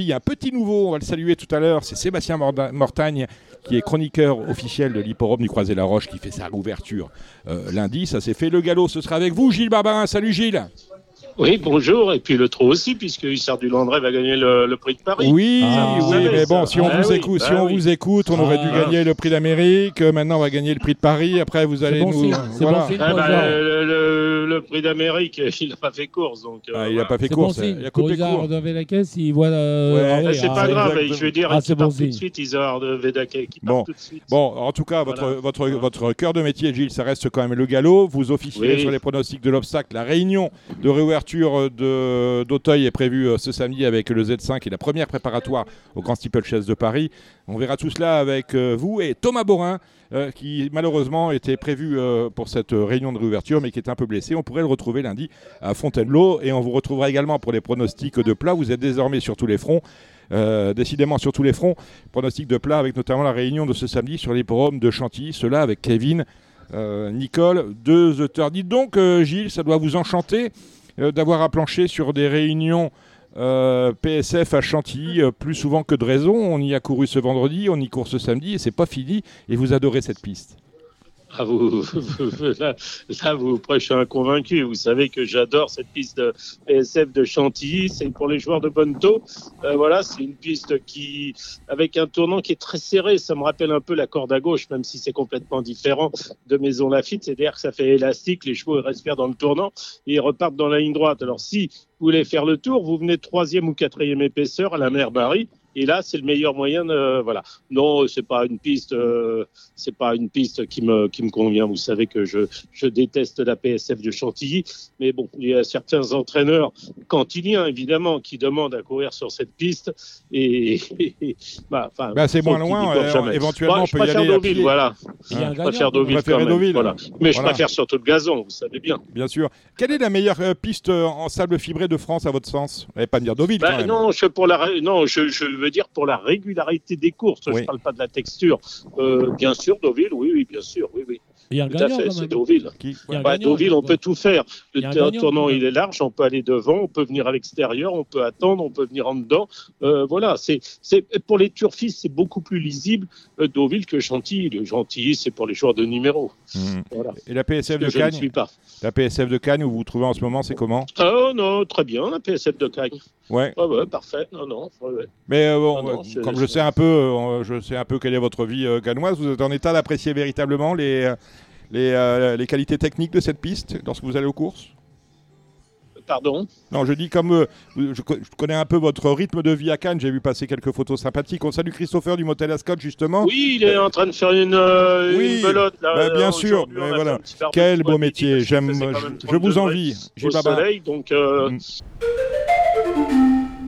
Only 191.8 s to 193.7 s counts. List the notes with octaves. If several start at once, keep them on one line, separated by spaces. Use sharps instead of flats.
A#4
C5
D5
F5
E5
A4
F4
D4
C4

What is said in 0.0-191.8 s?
Il y a un petit nouveau, on va le saluer tout à l'heure. C'est Sébastien Mortagne, qui est chroniqueur officiel de l'hipporome du Croisé-la-Roche, qui fait sa ouverture euh, lundi. Ça s'est fait. Le galop, ce sera avec vous, Gilles Barbarin. Salut Gilles. Oui, bonjour. Et puis le trot aussi, puisque Hussard du Landré va gagner le, prix de Paris. Oui, ah, oui, mais bon, si on, ah vous, écoute, si bah on vous écoute, on aurait dû ah. gagner le prix d'Amérique. Maintenant, on va gagner le prix de Paris. Après, vous allez nous. voilà. Bah, le, prix d'Amérique, il n'a pas fait course. Donc, euh, il n'a pas fait course. il a coupé court. de Vedake, il voit. Euh, c'est pas grave. Je veux dire, il part tout de suite. Tout de suite. Bon, en tout cas, votre, votre, votre cœur de métier, Gilles, ça reste quand même le galop. Vous officiez sur les pronostics de l'obstacle. La réunion de réouverture d'Auteuil est prévu euh, ce samedi avec le Z5 et la première préparatoire au Grand Steeplechase de Paris. On verra tout cela avec euh, vous et Thomas Borin, euh, qui malheureusement était prévu pour cette réunion de réouverture, mais qui est un peu blessé. On pourrait le retrouver lundi à Fontainebleau et on vous retrouvera également pour les pronostics de plat. Vous êtes désormais sur tous les fronts. décidément sur tous les fronts. Pronostics de plat avec notamment la réunion de ce samedi sur les de Chantilly. Cela avec Kevin, Nicole, deux auteurs. Dites donc, Gilles, ça doit vous enchanter euh, d'avoir à plancher sur des réunions euh, PSF à Chantilly euh, plus souvent que de raison. On y a couru ce vendredi, on y court ce samedi et c'est pas fini. Et vous adorez cette piste. Ah, vous, là, vous prêchez un convaincu. Vous savez que j'adore cette piste de PSF de Chantilly. C'est pour les joueurs de Bonto. Euh, voilà, c'est une piste qui, avec un tournant qui est très serré. Ça me rappelle un peu la corde à gauche, même si c'est complètement différent de Maison Lafitte. C'est-à-dire que ça fait élastique. Les chevaux respirent dans le tournant et ils repartent dans la ligne droite. Alors, si vous voulez faire le tour, vous venez troisième ou quatrième épaisseur à la mer Barry et là, c'est le meilleur moyen. De, voilà. Non, c'est pas une piste. Euh, c'est pas une piste qui me qui me convient. Vous savez que je je déteste la PSF de Chantilly, mais bon, il y a certains entraîneurs cantiliens évidemment qui demandent à courir sur cette piste et, bah, bah, c'est moins loin. Euh, éventuellement, je préfère Deauville, voilà. je préfère Deauville, quand même, voilà. Mais je préfère surtout le gazon, vous savez bien. Bien sûr. Quelle est la meilleure euh, piste en sable fibré de France à votre sens? Vous pas me dire Deauville. Bah, quand même. Non, je pour la non, je, je veux dire pour la régularité des courses. Je ne parle pas de la texture. Euh, bien sûr, Deauville, oui, oui, bien sûr, oui, oui. Il Tout à fait, c'est Deauville. Bah, Deauville, on peut tout faire. Le tournant, il est large, on peut aller devant, on peut venir à l'extérieur, on peut attendre, on peut venir en dedans. Euh, voilà, c'est pour les turfistes, c'est beaucoup plus lisible euh, Deauville que Chantilly. Le Chantilly, c'est pour les joueurs de numéro. Mmh. Voilà. Et la PSF de Cagnes Je ne pas. La PSF de Cagnes, où vous vous trouvez en ce moment, c'est comment? Oh non, très bien, la PSF de Cagnes. Ouais. ouais, parfait. Non, non. Mais euh, bon, comme je sais un peu, je sais un peu quelle est votre vie ganoise, vous êtes en état d'apprécier véritablement les les, euh, les qualités techniques de cette piste lorsque vous allez aux courses? Pardon? Non, je dis comme euh, je, connais un peu votre rythme de vie à Cannes, j'ai vu passer quelques photos sympathiques. On salue Christopher du Motel Ascot, justement. Oui, il est en train de faire une, euh, oui, belote. Là, bah, bien sûr, mais voilà. Quel beau métier, j'aime, je, vous envie. Au soleil, donc euh, mm.